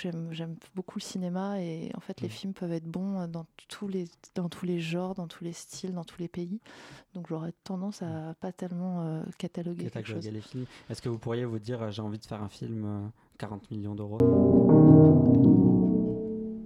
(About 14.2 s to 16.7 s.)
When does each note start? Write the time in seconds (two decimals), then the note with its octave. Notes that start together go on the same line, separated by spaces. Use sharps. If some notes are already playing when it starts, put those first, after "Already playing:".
Already playing: F#2 B2
14.32 G3
14.51 F#1
14.69 D#3
14.88 F#2 C3
15.07 C3 B3
15.26 A1 B2
15.35 C3
15.44 B2 D#3 F#3
15.63 B1
15.82 A3